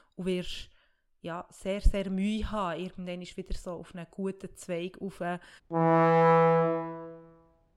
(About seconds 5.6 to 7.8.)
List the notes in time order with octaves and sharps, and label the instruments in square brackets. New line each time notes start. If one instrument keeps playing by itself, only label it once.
[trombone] E3